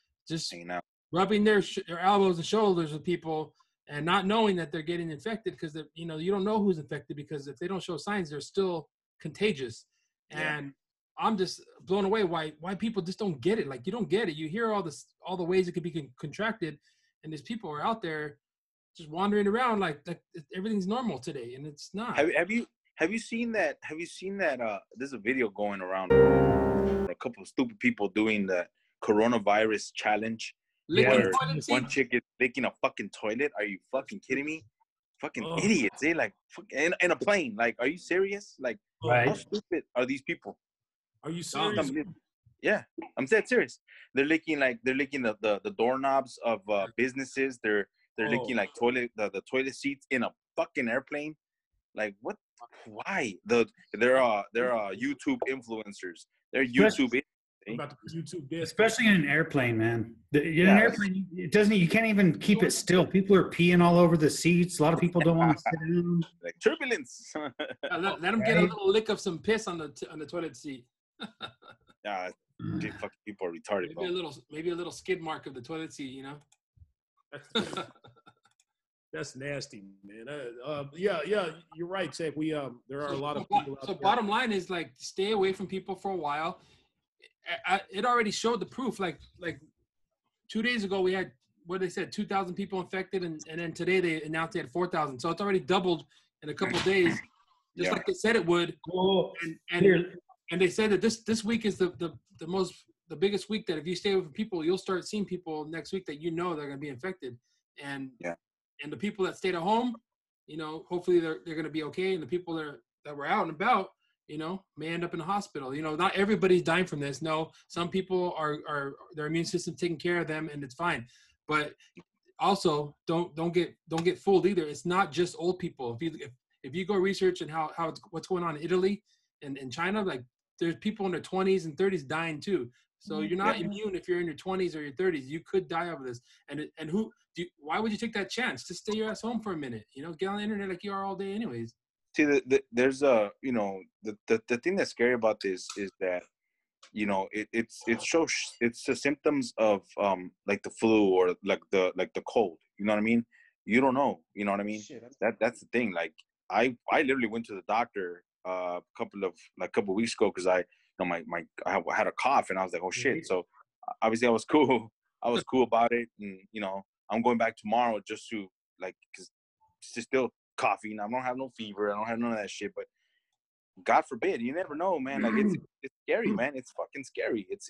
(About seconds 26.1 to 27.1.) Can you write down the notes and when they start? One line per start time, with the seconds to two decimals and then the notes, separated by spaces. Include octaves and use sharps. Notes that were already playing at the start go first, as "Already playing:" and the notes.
Already playing: C#2 C#3 G3 C4 A#4
26.25 C#3
26.50 C#2
26.74 G3